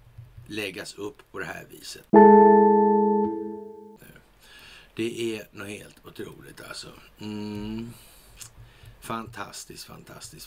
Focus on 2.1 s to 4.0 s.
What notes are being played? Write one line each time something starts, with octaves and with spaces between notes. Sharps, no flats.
G#3 E4 G#4 A4 A5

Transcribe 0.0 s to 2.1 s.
läggas upp på det här viset